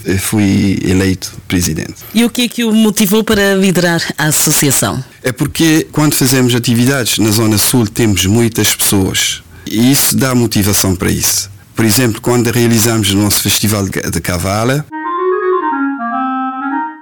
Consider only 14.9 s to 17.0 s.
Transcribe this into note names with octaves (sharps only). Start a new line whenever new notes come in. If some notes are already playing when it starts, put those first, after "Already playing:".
D#4
F4
F#4
G#4
F#4
F4
D#4
C#4
A#3
C4
C4
C#4
D#4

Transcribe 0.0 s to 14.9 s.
eh, fui eleito presidente. E o que é que o motivou para liderar a associação? É porque quando fazemos atividades na Zona Sul temos muitas pessoas e isso dá motivação para isso. Por exemplo, quando realizamos o nosso Festival de Cavala,